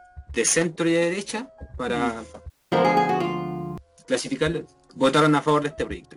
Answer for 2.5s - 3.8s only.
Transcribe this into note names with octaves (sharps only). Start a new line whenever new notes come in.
D2 D3 F3 G#3 B3 A#4
G#4
G#4
F#4
F4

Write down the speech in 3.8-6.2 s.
clasificarlo, votaron a favor de este proyecto.